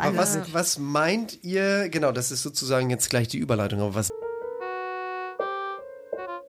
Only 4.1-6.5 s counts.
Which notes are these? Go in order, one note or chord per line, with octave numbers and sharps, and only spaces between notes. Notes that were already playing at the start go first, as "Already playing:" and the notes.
Already playing: A4 A#4
A#4
B4
F#4
G4 C5
C#5
C5
F#4 C#5
F4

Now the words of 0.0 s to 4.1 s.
Aber was, was meint ihr, genau, das ist sozusagen jetzt gleich die Überleitung, aber was